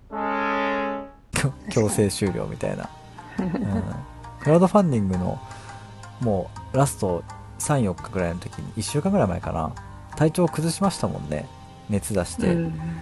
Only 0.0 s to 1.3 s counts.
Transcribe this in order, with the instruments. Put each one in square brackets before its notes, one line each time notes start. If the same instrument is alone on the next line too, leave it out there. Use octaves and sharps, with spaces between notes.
[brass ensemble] G#3 C#4 A4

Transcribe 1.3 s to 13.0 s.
強制終了みたいな。うんクラウドファンディングのもうラスト 3、4日ぐらいの時に1週間ぐらい前かな 体調を崩しましたもんね熱出して、うん。